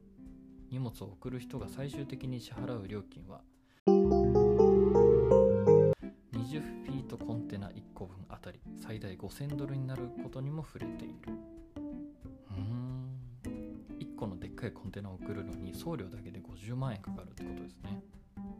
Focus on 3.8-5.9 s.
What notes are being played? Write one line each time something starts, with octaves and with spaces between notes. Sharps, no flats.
G3 F4 G4
C#2
F4 G4
B2
F#4 G#4
C#2
G3 G4 A4
C#2
B2 G#4 A#4
C#2
G3 A#4 C5
G#2
D#3 G#4 A#4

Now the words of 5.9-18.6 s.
20フィートコンテナ1個分あたり最大5000ドルになることにも触れている。うん。1個のでっかいコンテナを送るのに送料だけで50万円かかるってことですね。